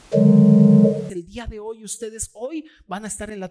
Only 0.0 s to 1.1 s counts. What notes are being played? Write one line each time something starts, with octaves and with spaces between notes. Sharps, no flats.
D3 D#3 F#3 G#3